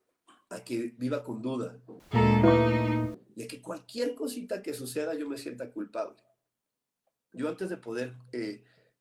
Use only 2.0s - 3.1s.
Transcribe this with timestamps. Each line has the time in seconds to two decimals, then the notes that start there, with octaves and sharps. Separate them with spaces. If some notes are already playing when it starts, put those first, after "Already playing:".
2.13 D2 A#2 G#3 A#3 A4 A#5
2.44 A3 D#4 E4 B4 D6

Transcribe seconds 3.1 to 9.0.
y a que cualquier cosita que suceda yo me sienta culpable. Yo antes de poder eh,